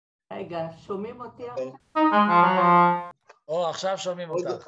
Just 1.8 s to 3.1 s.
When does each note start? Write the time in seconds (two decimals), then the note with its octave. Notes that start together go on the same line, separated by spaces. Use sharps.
1.96 D#4
2.12 G#3
2.29 F3
2.42 F#3
2.57 F3